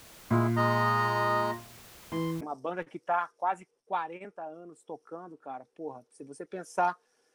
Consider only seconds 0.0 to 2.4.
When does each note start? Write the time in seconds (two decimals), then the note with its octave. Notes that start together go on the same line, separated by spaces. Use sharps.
0.31 A#2 G#3 E4
0.57 G#3 D#5 A#5
2.12 E3 C6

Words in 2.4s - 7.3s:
uma banda que tá quase 40 anos tocando, cara, porra, se você pensar